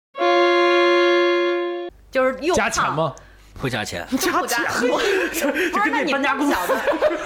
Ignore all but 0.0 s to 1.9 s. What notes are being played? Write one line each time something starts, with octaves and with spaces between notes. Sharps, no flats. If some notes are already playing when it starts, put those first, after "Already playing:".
F4 C#5